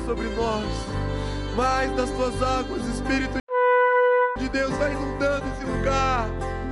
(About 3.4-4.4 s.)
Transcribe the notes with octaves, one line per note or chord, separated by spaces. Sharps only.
B4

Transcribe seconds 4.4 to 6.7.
de Deus, vai inundando esse lugar.